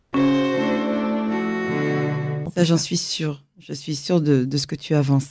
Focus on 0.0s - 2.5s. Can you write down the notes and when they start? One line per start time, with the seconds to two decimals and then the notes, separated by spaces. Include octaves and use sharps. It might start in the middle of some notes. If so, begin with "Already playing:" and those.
0.14 C#3 C#4 F#4 C5
0.56 A3 D4 E4
1.26 F3 F#4
1.67 B2 D3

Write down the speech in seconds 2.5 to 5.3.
Ça, j'en suis sûre. Je suis sûre de, de, ce que tu avances.